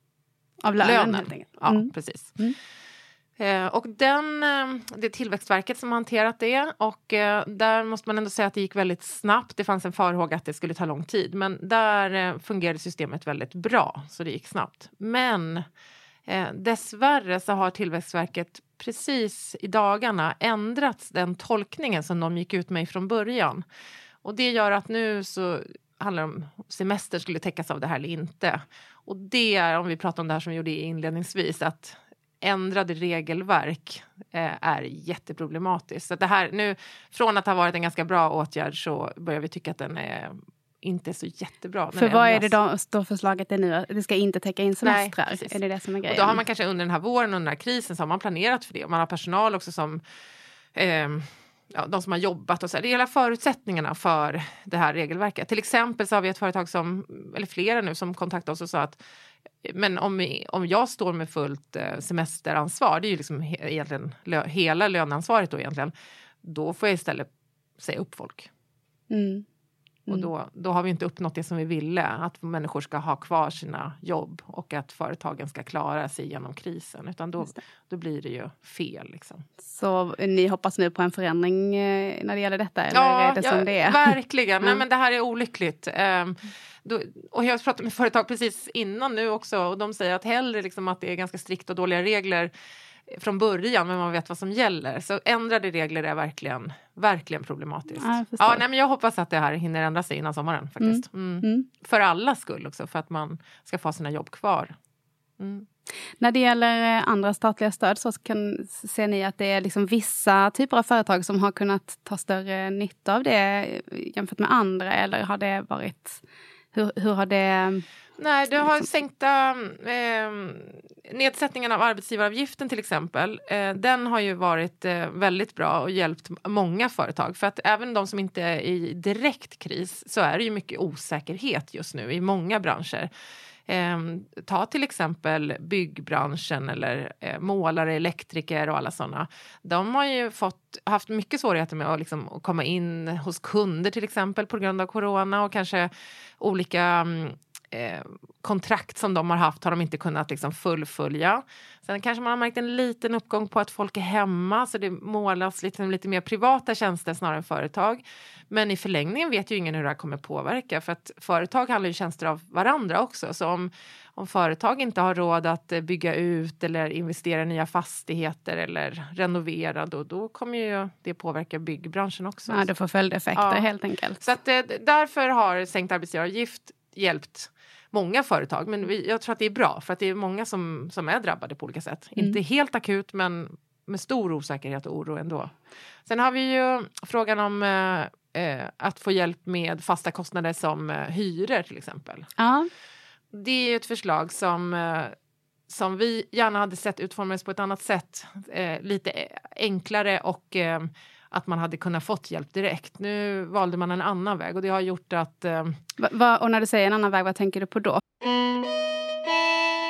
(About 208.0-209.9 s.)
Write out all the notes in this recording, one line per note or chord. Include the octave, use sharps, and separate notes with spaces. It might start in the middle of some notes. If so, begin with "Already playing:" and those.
B3
D#5
E4 A5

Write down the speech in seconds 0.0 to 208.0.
av lönen, lönen. Ja, mm. precis. Mm. Eh, och den, eh, det är Tillväxtverket som har hanterat det och eh, där måste man ändå säga att det gick väldigt snabbt. Det fanns en farhåga att det skulle ta lång tid men där eh, fungerade systemet väldigt bra så det gick snabbt. Men eh, dessvärre så har Tillväxtverket precis i dagarna ändrat den tolkningen som de gick ut med från början. Och det gör att nu så handlar om semester skulle täckas av det här eller inte. Och det är, om vi pratar om det här som vi gjorde inledningsvis, att ändrade regelverk eh, är jätteproblematiskt. Så det här, nu, från att ha varit en ganska bra åtgärd så börjar vi tycka att den är inte är så jättebra. För vad är det då, då förslaget är nu? Det ska inte täcka in semestrar? Nej, är det det som är grejen? Och då har man kanske under den här våren, under den här krisen, så har man planerat för det. Och man har personal också som eh, ja, de som har jobbat och så. Det gäller förutsättningarna för det här regelverket. Till exempel så har vi ett företag som, eller flera nu, som kontaktade oss och sa att men om, om jag står med fullt eh, semesteransvar, det är ju liksom he, egentligen lö, hela löneansvaret då egentligen, då får jag istället säga upp folk. Mm. Mm. Och då, då har vi inte uppnått det som vi ville, att människor ska ha kvar sina jobb och att företagen ska klara sig genom krisen. Utan då, då blir det ju fel. Liksom. Så ni hoppas nu på en förändring eh, när det gäller detta? Eller ja, är det som ja, det är? verkligen. Mm. Nej, men det här är olyckligt. Um, då, och jag pratat med företag precis innan nu också och de säger att hellre liksom att det är ganska strikta och dåliga regler från början men man vet vad som gäller. Så ändrade regler är verkligen, verkligen problematiskt. Ja, ja, nej, men jag hoppas att det här hinner ändra sig innan sommaren. faktiskt. Mm. Mm. Mm. För alla skull också, för att man ska få sina jobb kvar. Mm. När det gäller eh, andra statliga stöd så kan, ser ni att det är liksom vissa typer av företag som har kunnat ta större nytta av det jämfört med andra eller har det varit hur, hur har det Nej, det har liksom- sänkta eh, nedsättningen av arbetsgivaravgiften till exempel. Eh, den har ju varit eh, väldigt bra och hjälpt många företag. För att även de som inte är i direkt kris så är det ju mycket osäkerhet just nu i många branscher. Eh, ta till exempel byggbranschen eller eh, målare, elektriker och alla sådana. De har ju fått, haft mycket svårigheter med att, liksom, att komma in hos kunder till exempel på grund av corona och kanske olika mm, eh, kontrakt som de har haft har de inte kunnat liksom fullfölja. Sen kanske man har märkt en liten uppgång på att folk är hemma så det målas lite, lite mer privata tjänster snarare än företag. Men i förlängningen vet ju ingen hur det här kommer påverka för att företag handlar ju tjänster av varandra också. Så om, om företag inte har råd att eh, bygga ut eller investera i nya fastigheter eller renovera då, då kommer ju det påverka byggbranschen också. Ja, det får följdeffekter ja. helt enkelt. Så att, eh, därför har sänkt arbetsgivaravgift hjälpt många företag. Men vi, jag tror att det är bra för att det är många som, som är drabbade på olika sätt. Mm. Inte helt akut men med stor osäkerhet och oro ändå. Sen har vi ju frågan om eh, eh, att få hjälp med fasta kostnader som eh, hyror till exempel. Ja. Det är ett förslag som eh, som vi gärna hade sett utformades på ett annat sätt. Eh, lite enklare och eh, att man hade kunnat fått hjälp direkt. Nu valde man en annan väg och det har gjort att... Eh... Va, va, och när du säger en annan väg, vad tänker du på då?